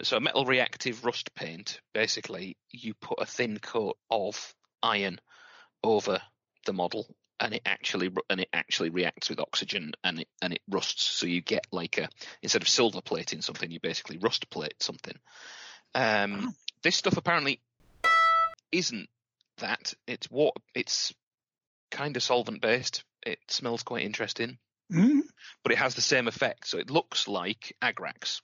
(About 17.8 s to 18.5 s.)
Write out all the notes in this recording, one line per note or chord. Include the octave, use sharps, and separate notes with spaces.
E5